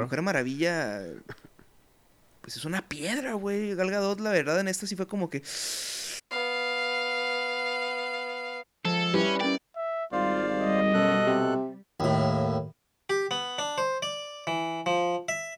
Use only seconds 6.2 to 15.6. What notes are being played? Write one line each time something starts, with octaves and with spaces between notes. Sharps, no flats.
B3 F5
F3 G#3 A4 C5
G3 C#4 E4 G4 B4
C#4 A#4 D5 G5
E5
G#1 G3 F4 C5 D5 F5
D#5
F#2 B2 A4 F#6
C3
D#2 A2
G4
B3
D4
C5
D5
E3
F3
E5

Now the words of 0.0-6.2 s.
Mujer Maravilla, pues es una piedra, güey. Gal Gadot, la verdad, en esta sí fue como que...